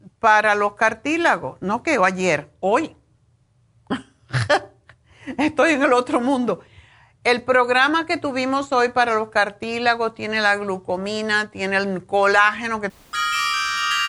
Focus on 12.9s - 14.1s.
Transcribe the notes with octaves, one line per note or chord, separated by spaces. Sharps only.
D#6 F6 G#6 A#6 D7 F#7
D6 E6 A#6 D7 E7 G7
G6
D#6 F7
G#6 A#6 B6 F7 G7